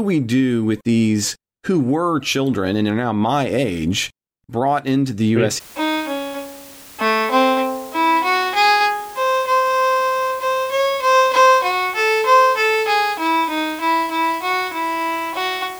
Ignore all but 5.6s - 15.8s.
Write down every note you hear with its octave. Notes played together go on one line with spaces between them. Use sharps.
D#4
C#4
A3
C4
E4
F#4
G#4
C5
C5
C5
C#5
C5
C5
F#4
A4
C5
A4
G#4
E4
D#4
E4
E4
F#4
E4
F#4